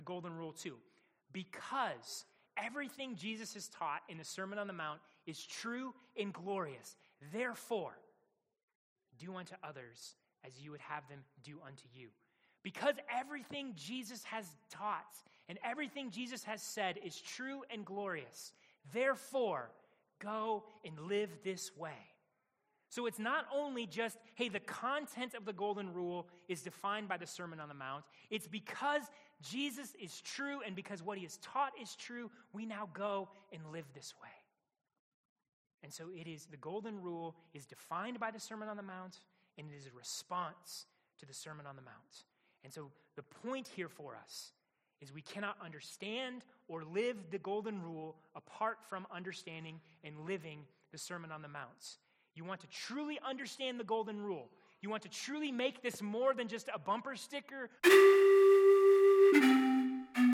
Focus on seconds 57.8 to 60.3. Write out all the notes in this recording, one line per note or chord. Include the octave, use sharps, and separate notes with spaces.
F4
G4
D4
C4
B3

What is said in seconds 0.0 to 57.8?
Golden Rule, too. Because everything Jesus has taught in the Sermon on the Mount is true and glorious, therefore, do unto others as you would have them do unto you. Because everything Jesus has taught and everything Jesus has said is true and glorious, therefore, go and live this way. So it's not only just, hey, the content of the golden rule is defined by the Sermon on the Mount. It's because Jesus is true and because what he has taught is true, we now go and live this way. And so it is, the golden rule is defined by the Sermon on the Mount and it is a response to the Sermon on the Mount. And so the point here for us is we cannot understand or live the golden rule apart from understanding and living the Sermon on the Mount. You want to truly understand the golden rule. You want to truly make this more than just a bumper sticker